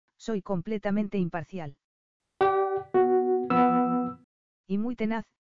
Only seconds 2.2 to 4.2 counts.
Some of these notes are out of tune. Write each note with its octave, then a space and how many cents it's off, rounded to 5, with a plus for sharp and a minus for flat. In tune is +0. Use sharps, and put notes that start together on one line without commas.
G4 -20 D5 +0 F#5 +45
B3 +0 F#4 +0
F3 -10 B3 +0 E6 +0